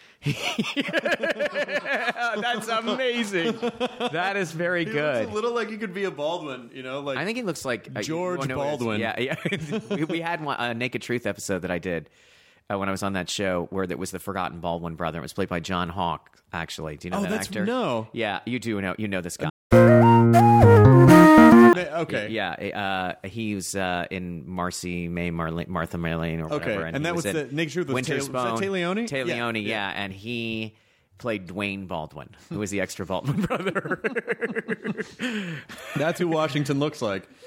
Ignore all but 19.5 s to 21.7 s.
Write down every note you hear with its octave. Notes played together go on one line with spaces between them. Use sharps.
A#2 C5
D#5
A#5
F5
G#5
G#2 A#4
G#4
C3
F4
F3 D#4
A#3
A#3 F4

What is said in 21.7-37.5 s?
ma- okay. Yeah, uh, he was uh, in Marcy May Marlene, Martha Marlene or Okay, whatever. and he that was in the- Naked Truth was Bone. Téa Leoni? Yeah, Leoni, yeah. yeah, and he played Dwayne Baldwin, who was the extra Baldwin brother. That's who Washington looks like.